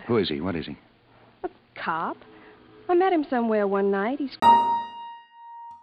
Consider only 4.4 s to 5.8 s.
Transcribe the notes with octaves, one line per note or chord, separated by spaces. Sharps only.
A#5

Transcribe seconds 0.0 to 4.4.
Who is he? What is he? A cop. I met him somewhere one night. He's